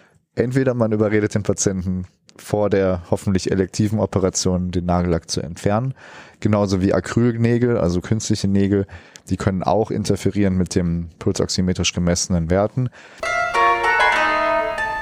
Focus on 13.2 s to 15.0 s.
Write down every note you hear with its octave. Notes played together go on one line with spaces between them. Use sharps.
E5 F5
F4 A#4 C#5
A4 F#5 A#5
F#5 G#5 B5 C6
A3 D#4
A5